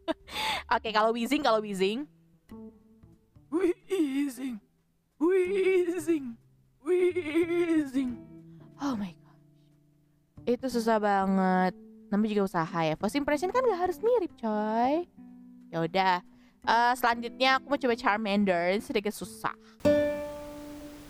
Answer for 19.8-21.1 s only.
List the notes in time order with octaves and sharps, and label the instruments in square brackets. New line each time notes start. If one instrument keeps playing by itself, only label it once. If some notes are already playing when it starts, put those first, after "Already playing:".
[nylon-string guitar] D4